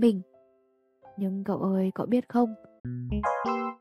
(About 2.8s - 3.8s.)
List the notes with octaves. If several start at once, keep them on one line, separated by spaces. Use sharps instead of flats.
B2
C#2 G#3
B4 C#5 D#5 F5 G#5 C6
A#3 G4 B4 C6 E6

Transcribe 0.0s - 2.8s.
mình. Nhưng cậu ơi, cậu biết không?